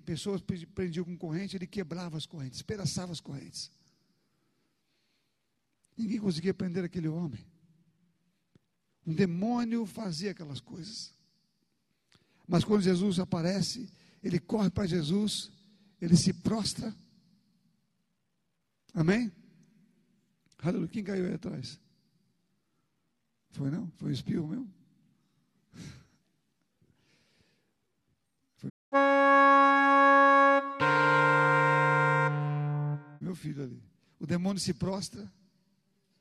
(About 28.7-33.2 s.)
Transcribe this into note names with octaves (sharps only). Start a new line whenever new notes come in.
C#4 C#5
D3 A#4 C5